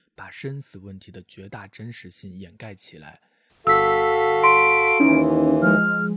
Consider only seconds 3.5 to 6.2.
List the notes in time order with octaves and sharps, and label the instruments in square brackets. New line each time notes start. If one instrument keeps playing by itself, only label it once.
[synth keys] G1 B6 [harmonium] F#4 A4 F5 [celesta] E6
[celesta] C6 [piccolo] D7
[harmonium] D#2 E3 [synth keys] C#4 D#4 E4
[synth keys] F3 G#3 [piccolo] F6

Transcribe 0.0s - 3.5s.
把生死问题的绝大真实性掩盖起来。